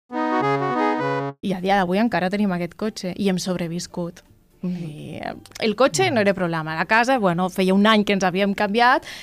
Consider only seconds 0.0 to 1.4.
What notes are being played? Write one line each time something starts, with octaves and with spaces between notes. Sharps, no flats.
B3 D#4
F#4
C#3 G#4
F#4
B3
D#4 G#4
C#3 B4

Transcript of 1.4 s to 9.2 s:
I a dia d'avui encara tenim aquest cotxe i hem sobreviscut. I eh, el cotxe no era problema. La casa, bueno, feia un any que ens havíem canviat,